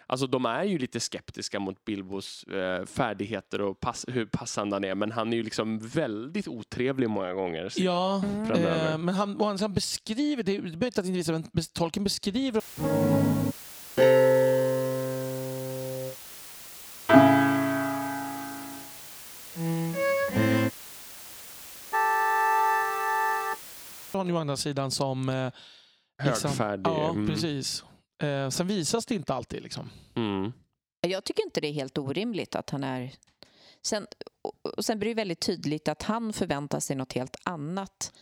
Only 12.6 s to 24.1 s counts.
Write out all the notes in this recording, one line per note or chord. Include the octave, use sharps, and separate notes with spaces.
G#2 D#3 E3 A3 B3 C#4
C3 A4 A#5
A2 C#3
E3
C#5
A2 C4
G4 A4 A5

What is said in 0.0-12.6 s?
Alltså de är ju lite skeptiska mot Bilbos eh, färdigheter och pass, hur passande han är men han är ju liksom väldigt otrevlig många gånger. Ja, eh, men han, han, han beskriver, det är möjligt att inte visa, men tolken beskriver